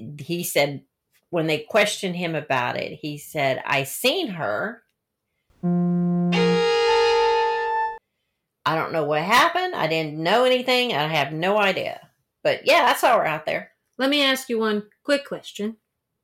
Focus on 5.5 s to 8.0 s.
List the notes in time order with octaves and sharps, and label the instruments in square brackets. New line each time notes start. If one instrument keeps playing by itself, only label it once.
[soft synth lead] F3
[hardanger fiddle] G#4 A#4
[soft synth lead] A5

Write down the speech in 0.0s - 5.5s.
he said, when they questioned him about it, he said, I seen her.